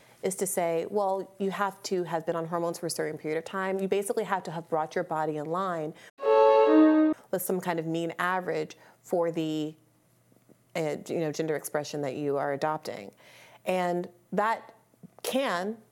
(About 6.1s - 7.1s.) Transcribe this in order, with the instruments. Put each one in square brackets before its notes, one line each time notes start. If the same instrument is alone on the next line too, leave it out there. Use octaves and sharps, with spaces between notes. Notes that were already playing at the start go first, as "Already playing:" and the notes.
[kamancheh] A4 C#5
D#4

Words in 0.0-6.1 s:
is to say, well, you have to have been on hormones for a certain period of time. You basically have to have brought your body in line